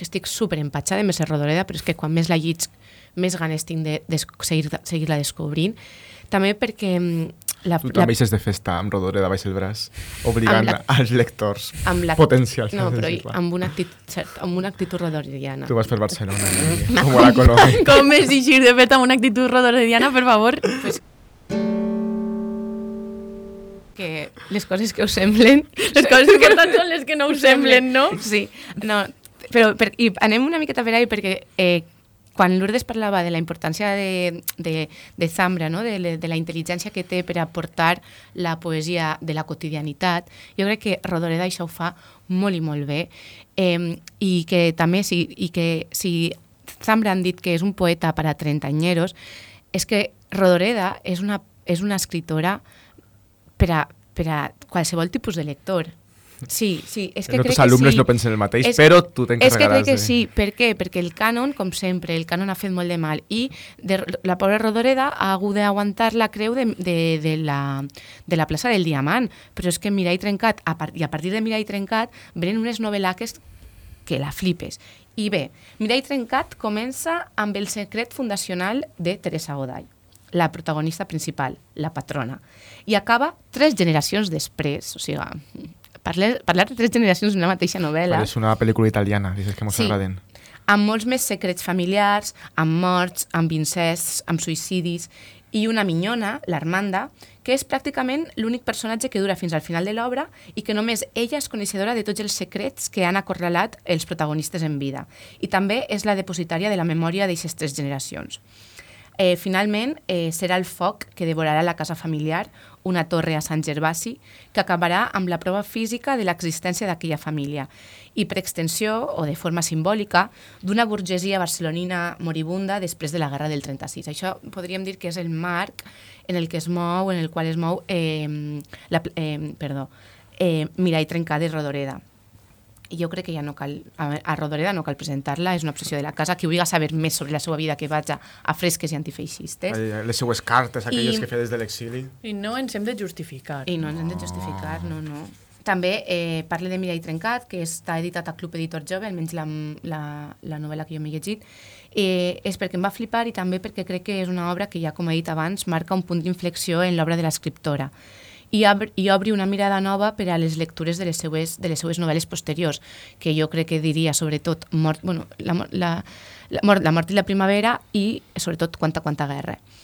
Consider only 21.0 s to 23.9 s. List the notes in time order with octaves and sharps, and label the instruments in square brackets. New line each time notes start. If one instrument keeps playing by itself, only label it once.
[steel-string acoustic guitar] F#3 G3 A3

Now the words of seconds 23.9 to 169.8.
que les coses que us semblen... Les coses importants són les que no us semblen, no? Sí, no, però per, i anem una miqueta per ahí perquè eh, quan Lourdes parlava de la importància de, de, de Zambra, no? de, de la intel·ligència que té per aportar la poesia de la quotidianitat, jo crec que Rodoreda això ho fa molt i molt bé eh, i que també si, i que si Zambra han dit que és un poeta per a trentañeros, és que Rodoreda és una, és una escritora per a, per a qualsevol tipus de lector. Sí, sí, és que Els crec nostres que alumnes sí. no pensen el mateix, És- però tu És que t'encarregaràs crec que sí, per què? Perquè el cànon, com sempre, el cànon ha fet molt de mal i de, la pobra Rodoreda ha hagut d'aguantar la creu de, de, de, la, de la plaça del Diamant, però és que Mirai Trencat, a part, i a partir de Mirai Trencat, venen unes novel·laques que la flipes. I bé, Mirai Trencat comença amb el secret fundacional de Teresa Goday, la protagonista principal, la patrona, i acaba tres generacions després, o sigui, parlar, parlar de tres generacions d'una mateixa novel·la És una pel·lícula italiana, dices que mos Sí. agraden. amb molts més secrets familiars, amb morts, amb incests, amb suïcidis, i una minyona, l'Armanda, que és pràcticament l'únic personatge que dura fins al final de l'obra i que només ella és coneixedora de tots els secrets que han acorralat els protagonistes en vida. I també és la depositària de la memòria d'aquestes tres generacions. Eh, finalment, eh, serà el foc que devorarà la casa familiar, una torre a Sant Gervasi, que acabarà amb la prova física de l'existència d'aquella família i, per extensió, o de forma simbòlica, d'una burgesia barcelonina moribunda després de la Guerra del 36. Això podríem dir que és el marc en el que es mou, en el qual es mou eh, la, eh, perdó, eh, Mirai Trencada i Rodoreda. I jo crec que ja no cal, a, Rodoreda no cal presentar-la, és una obsessió de la casa, qui vulgui saber més sobre la seva vida que vaig a, a fresques i antifeixistes. Les seues cartes, aquelles I- que feia des de l'exili. I no ens hem de justificar. I no ens hem de justificar, no, no. També eh, parla de Mirai Trencat, que està editat a Club Editor Jove, almenys la, la, la novel·la que jo m'he llegit, eh, és perquè em va flipar i també perquè crec que és una obra que, ja com he dit abans, marca un punt d'inflexió en l'obra de l'escriptora i, obri, i obri una mirada nova per a les lectures de les seues, de les seues novel·les posteriors, que jo crec que diria sobretot mort, bueno, la, la, la, mort, la mort i la primavera i sobretot Quanta, quanta guerra.